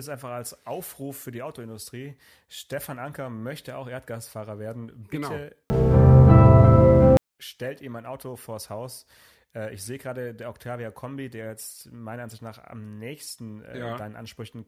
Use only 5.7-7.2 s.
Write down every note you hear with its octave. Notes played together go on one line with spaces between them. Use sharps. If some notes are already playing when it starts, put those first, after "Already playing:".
Already playing: C2 E3 A3
E2 C3 G3
A2 G3 E4 A4 E5
G3 E4 C5 E5
G3 C4